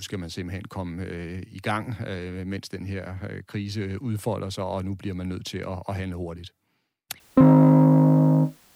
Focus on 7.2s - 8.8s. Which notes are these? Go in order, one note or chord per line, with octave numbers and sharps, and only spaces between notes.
D#3 C4